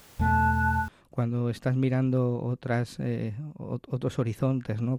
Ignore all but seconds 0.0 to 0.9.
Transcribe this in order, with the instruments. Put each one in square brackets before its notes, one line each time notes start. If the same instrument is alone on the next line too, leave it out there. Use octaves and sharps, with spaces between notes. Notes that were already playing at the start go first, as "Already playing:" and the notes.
[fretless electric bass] E2 B2 A3 [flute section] A5 F#6